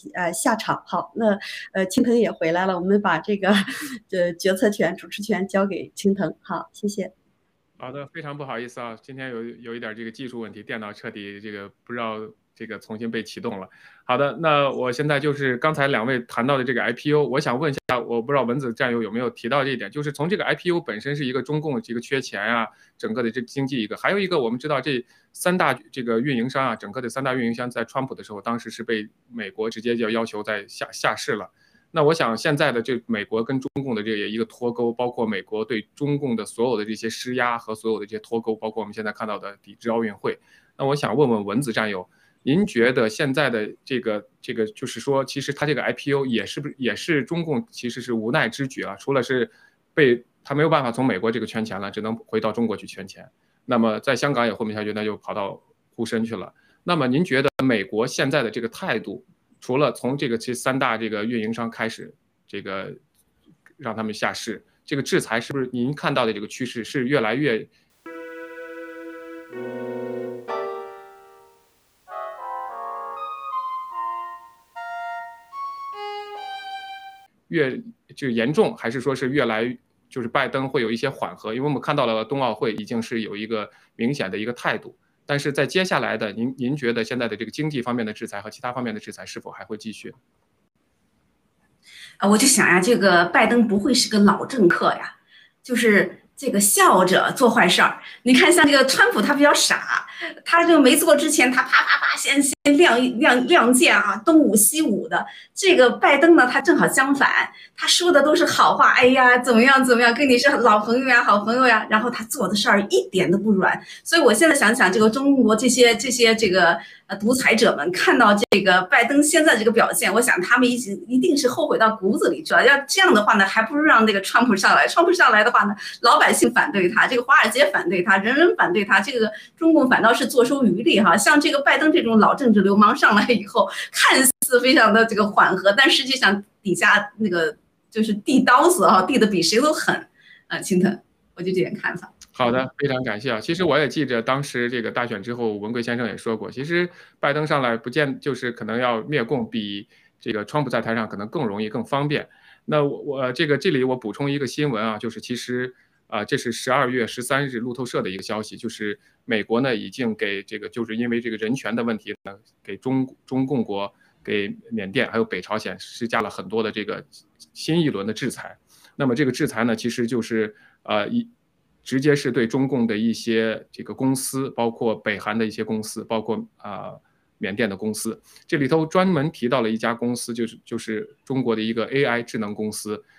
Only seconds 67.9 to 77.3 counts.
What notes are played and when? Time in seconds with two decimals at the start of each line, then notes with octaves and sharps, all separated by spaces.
68.06 E4 B4
69.53 B2 A#3 C4 F#4 A#4
70.48 G4 A#4 D5 E5 A5 D6
72.08 F#4 G#4 C#5 D#5 E5 F#5
72.38 F4 A4 C5 G5 B5
72.68 A#3 D4 F4 G#4 A#4 C#5
73.15 C#5 D#6
73.50 C6
73.92 F4 A#5 C6
74.76 F5 A#5
75.53 C#6
75.95 G#4
76.38 G5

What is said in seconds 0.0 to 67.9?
呃下场。好，那呃青藤也回来了，我们把这个呃决策权、主持权交给青藤。好，谢谢。好的，非常不好意思啊，今天有有一点这个技术问题，电脑彻底这个不知道。这个重新被启动了。好的，那我现在就是刚才两位谈到的这个 IPO，我想问一下，我不知道文子战友有没有提到这一点，就是从这个 IPO 本身是一个中共这个缺钱啊，整个的这经济一个，还有一个我们知道这三大这个运营商啊，整个的三大运营商在川普的时候，当时是被美国直接就要求在下下市了。那我想现在的这美国跟中共的这个一个脱钩，包括美国对中共的所有的这些施压和所有的这些脱钩，包括我们现在看到的抵制奥运会。那我想问问文子战友。您觉得现在的这个这个就是说，其实它这个 IPO 也是不是也是中共其实是无奈之举啊？除了是被他没有办法从美国这个圈钱了，只能回到中国去圈钱。那么在香港也混不下去，那就跑到沪深去了。那么您觉得美国现在的这个态度，除了从这个这三大这个运营商开始，这个让他们下市，这个制裁是不是您看到的这个趋势是越来越